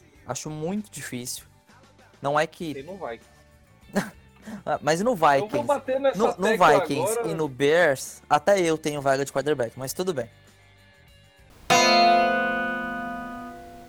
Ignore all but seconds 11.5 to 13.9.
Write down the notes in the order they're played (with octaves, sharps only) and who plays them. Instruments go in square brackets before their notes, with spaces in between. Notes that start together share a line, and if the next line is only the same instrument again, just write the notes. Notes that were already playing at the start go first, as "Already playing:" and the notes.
[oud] F3 A3 C4 [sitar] B3 [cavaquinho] F4 [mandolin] D#5 F5